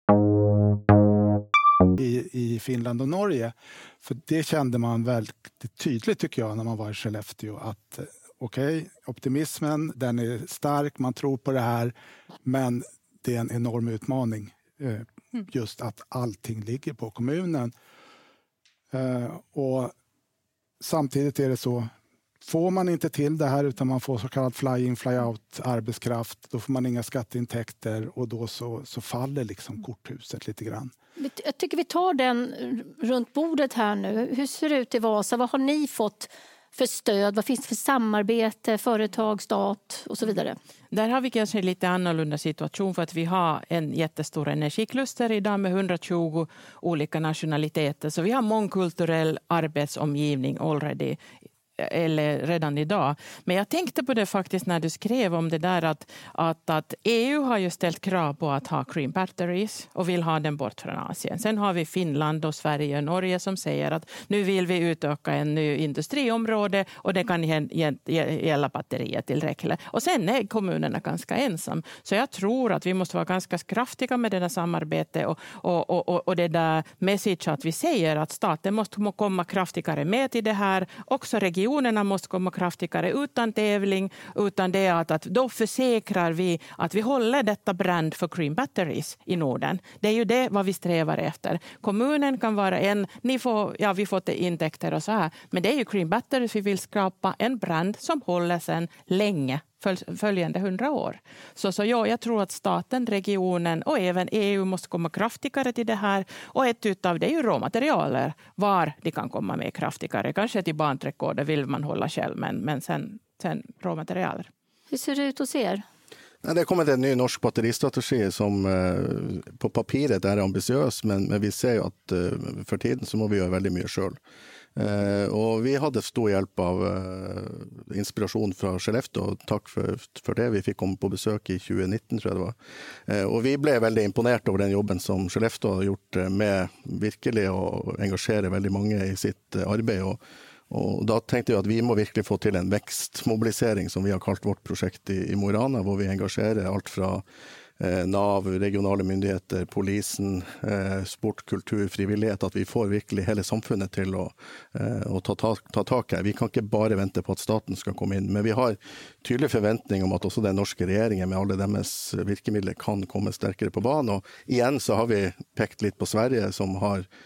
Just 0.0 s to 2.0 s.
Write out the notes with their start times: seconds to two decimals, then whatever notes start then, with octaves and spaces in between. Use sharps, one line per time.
0.09 G#2
0.89 G#2
1.54 D6
1.80 F#2